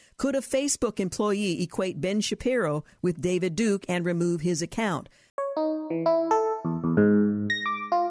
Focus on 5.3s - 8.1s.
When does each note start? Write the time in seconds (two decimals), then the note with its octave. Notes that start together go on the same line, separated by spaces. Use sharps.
5.38 C#5
5.57 D#4
5.90 E3
6.06 E4
6.31 A4
6.65 E2
6.84 E2
6.97 G#2
7.50 A#6
7.66 D6
7.92 F4